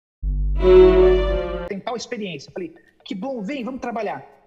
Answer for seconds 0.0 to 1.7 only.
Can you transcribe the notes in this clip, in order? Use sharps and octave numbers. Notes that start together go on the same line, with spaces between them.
G1
F#3 E4
D5
F3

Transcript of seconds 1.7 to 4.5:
tem tal experiência. Falei: Que bom, vem, vamos trabalhar.